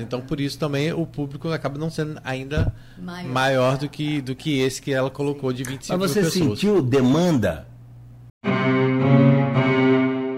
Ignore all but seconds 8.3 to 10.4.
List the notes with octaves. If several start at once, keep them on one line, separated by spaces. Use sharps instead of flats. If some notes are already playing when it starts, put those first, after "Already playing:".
C3
A#2 C#3
C3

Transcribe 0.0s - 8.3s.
Então, por isso também o público acaba não sendo ainda Maior. maior, do, que, do que esse que ela colocou de 25 Mas mil você pessoas. sentiu demanda